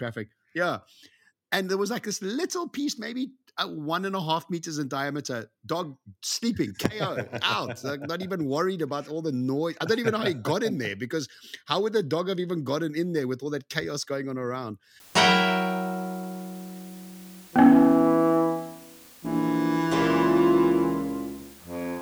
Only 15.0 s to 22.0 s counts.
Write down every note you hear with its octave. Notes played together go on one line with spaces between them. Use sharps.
F#3 E4 A#4 E5 F#5 G5
E3 B3 C#4
A#1 E3
C#2 A#2 E4 F4
F2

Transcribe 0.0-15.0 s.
traffic. Yeah. And there was like this little piece, maybe uh, one and a half meters in diameter, dog sleeping, KO, out, like not even worried about all the noise. I don't even know how he got in there because how would the dog have even gotten in there with all that chaos going on around?